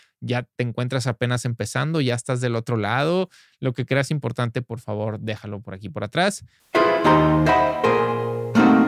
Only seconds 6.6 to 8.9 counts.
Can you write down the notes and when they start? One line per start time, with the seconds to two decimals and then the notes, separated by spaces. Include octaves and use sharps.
6.75 E4 F4 G#4 B4 C5 E5
7.04 D#2 D#4 G4 C5 A#5 C6
7.46 C5 D#5 E5 F#5 B5
7.84 A#2 G#4 A#4 C5
8.55 A3 A#3 C4 D#4 F#4